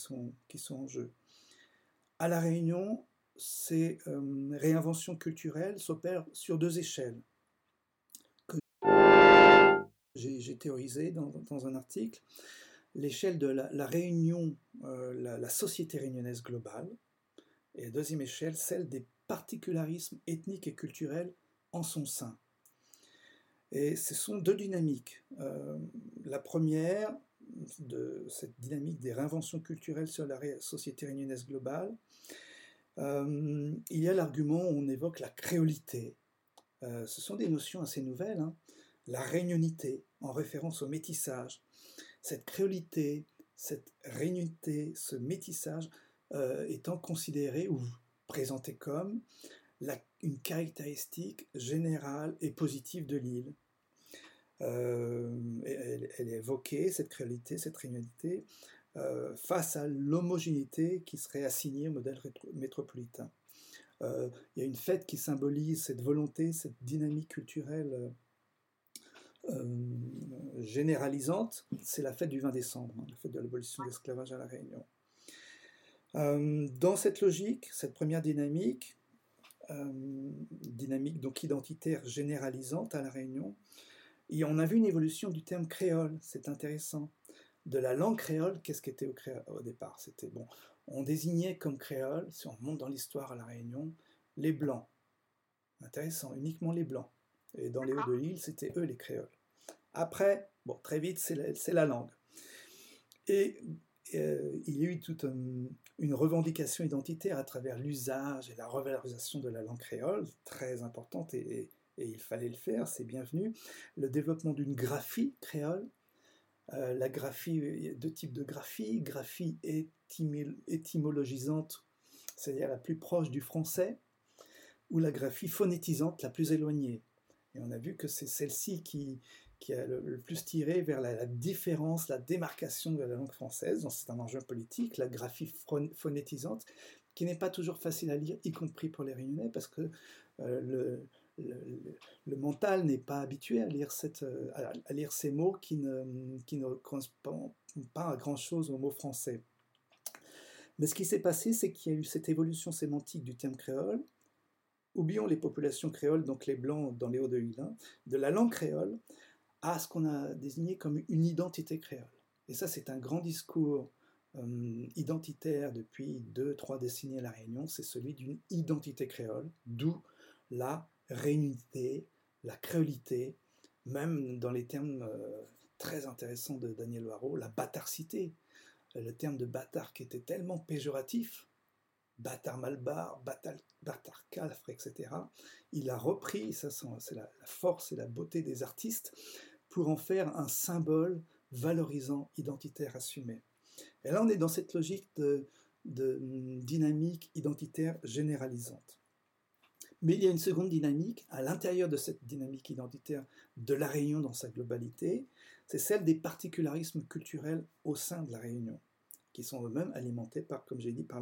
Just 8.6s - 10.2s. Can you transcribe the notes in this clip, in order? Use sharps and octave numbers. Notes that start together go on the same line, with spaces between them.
G#1 G3 F4 G4 F5 A5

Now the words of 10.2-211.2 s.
j'ai théorisées dans, un article. L'échelle de la, Réunion, euh, la, société réunionnaise globale, et la deuxième échelle, celle des particularismes ethniques et culturels en son sein. Et ce sont deux dynamiques. Euh, la première, de cette dynamique des réinventions culturelles sur la société réunionnaise globale, euh, il y a l'argument où on évoque la créolité. Euh, ce sont des notions assez nouvelles. Hein. La réunionité, en référence au métissage. Cette créolité, cette réunionité, ce métissage étant considéré ou présenté comme une caractéristique générale et positive de l'île. Euh, elle, est évoquée, cette créolité, cette réunionité, euh, face à l'homogénéité qui serait assignée au modèle métropolitain. Euh, il y a une fête qui symbolise cette volonté, cette dynamique culturelle généralisante, c'est la fête du 20 décembre, hein, la fête de l'abolition de l'esclavage à La Réunion. dans cette logique, cette première dynamique, dynamique donc identitaire généralisante à La Réunion, et on a vu une évolution du terme créole, c'est intéressant. De la langue créole, qu'est-ce qu'était au, au départ? C'était bon, on désignait comme créole, si on remonte dans l'histoire à La Réunion, les blancs. Intéressant, uniquement les blancs. Et dans les hauts de l'île, c'était eux les créoles. Après, bon, très vite, c'est la, langue. Et euh, il y a eu toute une revendication identitaire à travers l'usage et la revalorisation de la langue créole, très importante et, et il fallait le faire, c'est bienvenu. Le développement d'une graphie créole, euh, la graphie, deux types de graphie, graphie étymologisante, c'est-à-dire la plus proche du français, ou la graphie phonétisante, la plus éloignée. Et on a vu que c'est celle-ci qui, qui a le, plus tiré vers la, différence, la démarcation de la langue française. Donc c'est un enjeu politique, la graphie phonétisante, qui n'est pas toujours facile à lire, y compris pour les Réunionnais, parce que euh, le, le, mental n'est pas habitué à lire, euh, ces mots qui ne, qui ne correspondent pas à grand-chose aux mots français. Mais ce qui s'est passé, c'est qu'il y a eu cette évolution sémantique du terme créole. Oublions les populations créoles, donc les blancs dans les Hauts-de-Île, hein, de la langue créole à ce qu'on a désigné comme une identité créole. Et ça, c'est un grand discours euh, identitaire depuis deux, trois décennies à La Réunion, c'est celui d'une identité créole, d'où la réunité, la créolité, même dans les termes euh, très intéressants de Daniel Loireau, la bâtarcité. Le terme de bâtard qui était tellement péjoratif, bâtard malbar, bâtard, bâtard calfre, etc. Il a repris, ça c'est la, force et la beauté des artistes, pour en faire un symbole valorisant, identitaire, assumé. Et là on est dans cette logique de dynamique identitaire généralisante. Mais il y a une seconde dynamique à l'intérieur de cette dynamique identitaire de la Réunion dans sa globalité, c'est celle des particularismes culturels au sein de la Réunion, qui sont eux-mêmes alimentés par, comme j'ai dit, par